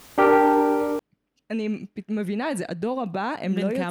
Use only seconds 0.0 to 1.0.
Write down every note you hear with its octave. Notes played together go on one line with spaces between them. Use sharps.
D4 G4 A#4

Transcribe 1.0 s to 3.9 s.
אני מבינה את זה, הדור הבא, הם לא בן יוצאים...